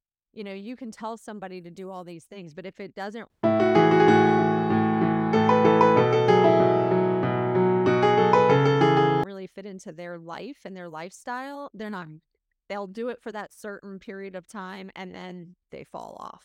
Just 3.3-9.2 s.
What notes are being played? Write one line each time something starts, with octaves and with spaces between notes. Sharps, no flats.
A2 E4
F#4
E3 G#4
F#4
G#4
A2 F#4
E3
A2
E3
A2 A4
B4
E3 A4
B4
B2 A4
A4
F#3 G#4
E4
B2
F#3
B2
F#3
B2 F#4
G#4
F#3 A4
B4
C#3 A4
A4
E3 G#4
G#4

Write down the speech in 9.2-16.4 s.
really fit into their life and their lifestyle, they're not, mm-hmm. they'll do it for that certain period of time and then they fall off.